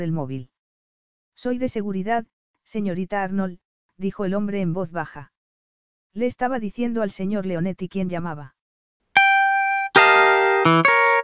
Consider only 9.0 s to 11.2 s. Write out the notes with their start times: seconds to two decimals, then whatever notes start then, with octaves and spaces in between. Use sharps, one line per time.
9.17 G5
9.96 G4 A#4 D#5 F5 A5
10.65 E3
10.85 A#4 C#5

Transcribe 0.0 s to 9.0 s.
el móvil. Soy de seguridad, señorita Arnold, dijo el hombre en voz baja. Le estaba diciendo al señor Leonetti quién llamaba.